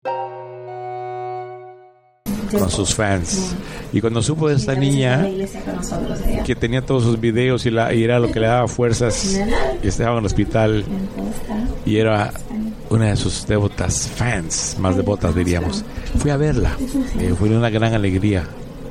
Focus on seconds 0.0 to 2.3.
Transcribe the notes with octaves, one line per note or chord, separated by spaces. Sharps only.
B2 C5 G5 A#5
F#5